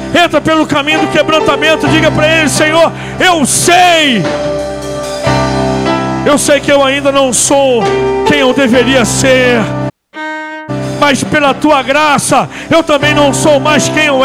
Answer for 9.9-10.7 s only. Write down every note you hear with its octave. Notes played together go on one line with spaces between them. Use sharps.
D#4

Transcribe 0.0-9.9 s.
entra pelo caminho do quebrantamento. Diga para ele: Senhor, eu sei, eu sei que eu ainda não sou quem eu deveria ser,